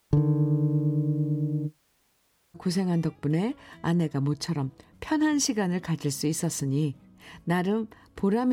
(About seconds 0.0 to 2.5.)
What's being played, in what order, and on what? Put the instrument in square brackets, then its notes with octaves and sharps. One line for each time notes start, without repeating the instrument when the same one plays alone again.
[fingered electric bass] D3 D#3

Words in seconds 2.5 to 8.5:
고생한 덕분에 아내가 모처럼 편한 시간을 가질 수 있었으니 나름 보람